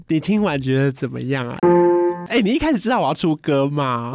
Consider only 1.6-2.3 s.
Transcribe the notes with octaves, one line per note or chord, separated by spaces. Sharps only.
F3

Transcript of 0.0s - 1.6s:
你听完觉得怎么样啊？